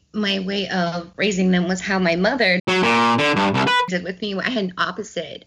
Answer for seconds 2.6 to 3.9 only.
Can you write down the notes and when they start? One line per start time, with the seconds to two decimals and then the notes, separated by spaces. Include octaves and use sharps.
2.68 F#3
2.83 A#2
3.18 D3
3.36 G2
3.54 C2
3.67 B4